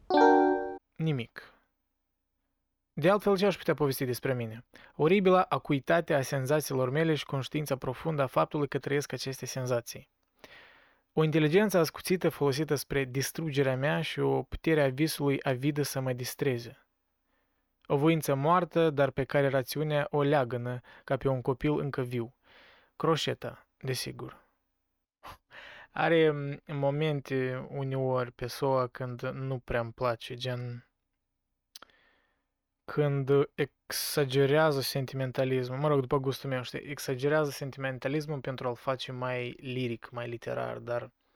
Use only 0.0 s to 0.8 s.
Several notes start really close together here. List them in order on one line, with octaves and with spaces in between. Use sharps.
F#4 D4 G5 A#4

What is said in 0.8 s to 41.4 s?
Nimic. De altfel, ce aș putea povesti despre mine? Oribila acuitate a senzațiilor mele și conștiința profundă a faptului că trăiesc aceste senzații. O inteligență ascuțită folosită spre distrugerea mea și o putere a visului avidă să mă distreze. O voință moartă, dar pe care rațiunea o leagănă ca pe un copil încă viu. Croșeta, desigur. Are momente uneori pe SOA când nu prea îmi place, gen când exagerează sentimentalismul, mă rog, după gustul meu, știi, exagerează sentimentalismul pentru a-l face mai liric, mai literar, dar